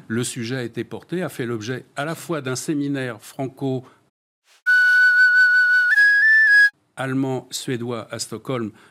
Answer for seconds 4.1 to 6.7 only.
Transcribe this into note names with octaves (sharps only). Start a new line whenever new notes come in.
F#6
A6
G#6
A6
G#6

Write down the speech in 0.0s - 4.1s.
le sujet a été porté, a fait l'objet à la fois d'un séminaire franco